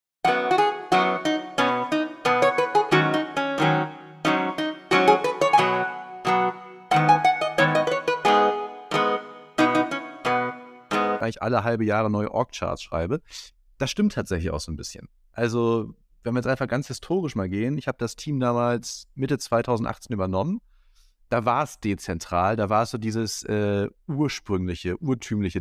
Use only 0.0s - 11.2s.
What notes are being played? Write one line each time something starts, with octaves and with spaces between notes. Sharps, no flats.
F#2 F#3 B3 F#5
F#4
G#4
F#2 F#3 B3 F#4
D#4
B2 B3 C#4
D#4
B2 B3
C#5
B4
G#4
G#2 D#3 F#3 C#4 F#4
D#4
C#4
G#2 D#3 F#3 C#4
G#2 F#3 C#4 D#4
D#4
G#2 F#3 C#4 F#4
G#4
B4
C#5
G#5
B2 F#3 B3 F#5
B2 F#3 B3
G#2 D#3 B3 F#5
G#5
F#5
D#5
G#2 D#3 B3 C#5
D#5
B4
C#5
B4
G#2 G#3 B3 G#4
G#2 G#3 B3
B2 B3 D#4
D#4
C#4
B2 B3
G#2 G#3 B3